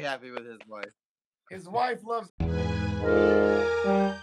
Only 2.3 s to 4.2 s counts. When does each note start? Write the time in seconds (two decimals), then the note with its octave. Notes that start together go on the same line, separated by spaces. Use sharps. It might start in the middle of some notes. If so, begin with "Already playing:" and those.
2.40 E2 G#2 B4 G#5
3.01 G#2 F4 A4 A#4 D5
3.37 G#5 A#5 D6
3.84 G3 G6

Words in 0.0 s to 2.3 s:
happy with his wife. His wife loves